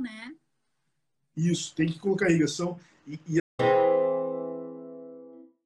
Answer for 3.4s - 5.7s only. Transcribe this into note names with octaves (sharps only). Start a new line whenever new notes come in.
E3 G#3 C4